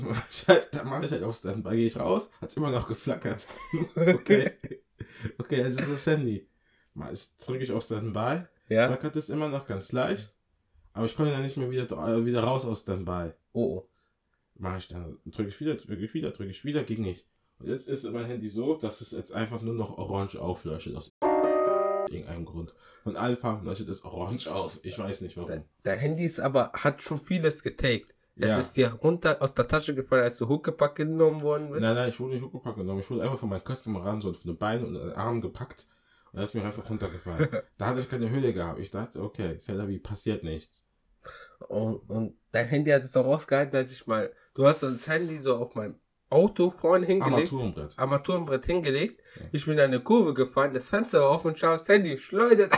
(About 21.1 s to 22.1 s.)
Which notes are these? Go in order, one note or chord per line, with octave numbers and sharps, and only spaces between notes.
D4 D#4 F#4 F5
D5 D#5
G3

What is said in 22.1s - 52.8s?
irgendeinem Grund. Von allen Farben leuchtet es orange auf. Ich weiß nicht warum. Dein, dein Handy ist aber, hat schon vieles getaggt. Es Ja. ist dir runter aus der Tasche gefallen, als du Huckepack genommen worden bist. Nein, nein, ich wurde nicht hochgepackt genommen. Ich wurde einfach von meinem Customer so von den Beinen und den Armen gepackt. Und er ist mir einfach runtergefallen. da hatte ich keine Hülle gehabt. Ich dachte, okay, Celebi, passiert nichts. Und, und dein Handy hat es doch rausgehalten, als ich mal, du hast das Handy so auf meinem Auto vorne hingelegt. Armaturenbrett. Armaturenbrett hingelegt. Ja. Ich bin in eine Kurve gefahren, das Fenster war offen und schau das Handy schleudert